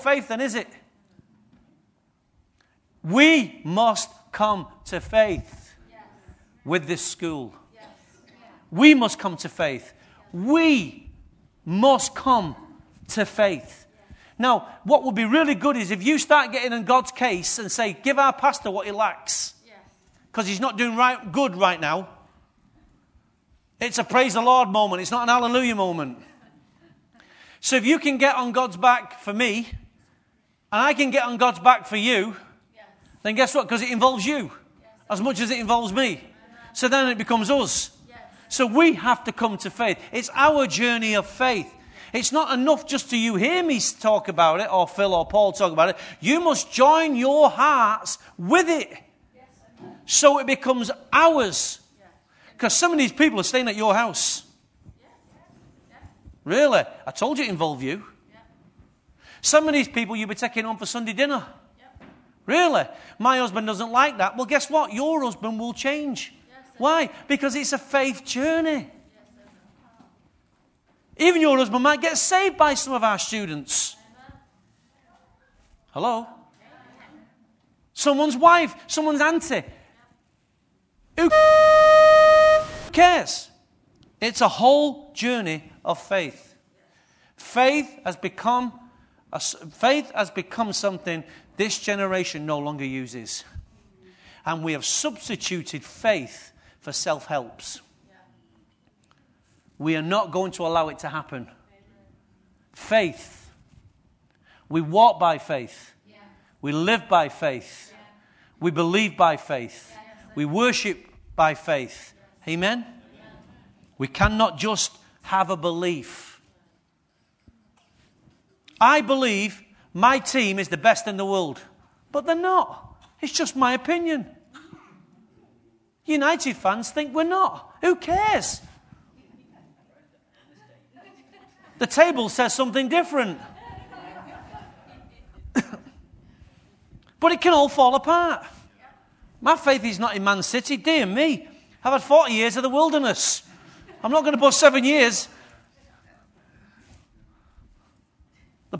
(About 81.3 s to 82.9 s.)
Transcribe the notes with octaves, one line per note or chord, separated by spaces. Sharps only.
D#5